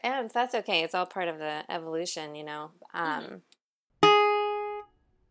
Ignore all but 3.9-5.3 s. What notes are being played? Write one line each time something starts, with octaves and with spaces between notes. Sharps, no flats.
G#4